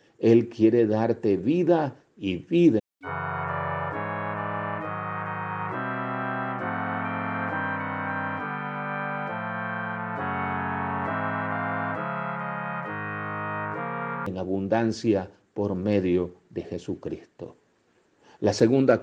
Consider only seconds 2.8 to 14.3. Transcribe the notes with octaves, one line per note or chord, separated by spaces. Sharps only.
F#2 C#3 E3 F#5
D5
G#2 E3 G#3 C#5
D5
G#2 D#3 F#3 D#5
D#5
B2 G3 C4 E5
G#2 F3 A3 C4 F#5
G5
G2 D#3 G3 C4 G5
F#5
G5
D3 G3 B3
A2 F3 A3
F#2 C#3 F#3 A3 C#4 F#5
G#2 E3 G#3 C4 E5
F5
C#3 F3 G#3 E5
D#5
G#2 D#3 G#3 D#5
C#3 F3 A#3 A#4